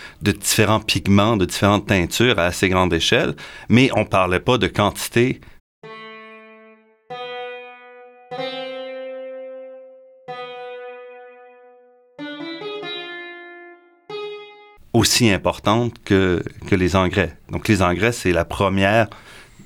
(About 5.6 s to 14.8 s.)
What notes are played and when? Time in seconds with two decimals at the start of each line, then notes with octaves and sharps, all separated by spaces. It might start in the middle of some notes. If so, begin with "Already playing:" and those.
5.83 A3
7.10 B3
8.31 B3
8.38 C4
10.28 B3
12.19 D4
12.40 E4
12.61 G#4
12.83 F4
14.10 G#4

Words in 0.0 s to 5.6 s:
de différents pigments, de différentes teintures à assez grande échelle, mais on ne parlait pas de quantité